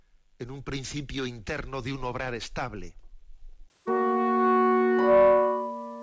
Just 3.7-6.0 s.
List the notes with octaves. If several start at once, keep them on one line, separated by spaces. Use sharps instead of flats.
A#3 F#4
D5 B5